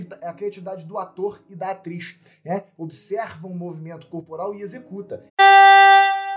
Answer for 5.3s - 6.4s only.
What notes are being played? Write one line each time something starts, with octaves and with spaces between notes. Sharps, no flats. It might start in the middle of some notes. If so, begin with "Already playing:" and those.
G4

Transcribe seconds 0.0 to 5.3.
é a criatividade do ator e da atriz. Né? Observa um movimento corporal e executa.